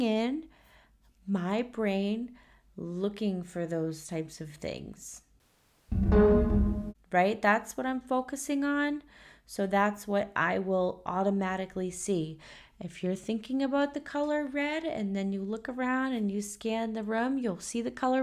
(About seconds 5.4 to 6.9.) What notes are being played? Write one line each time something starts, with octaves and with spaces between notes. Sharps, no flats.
G3
G3
G#3
A#3
G#3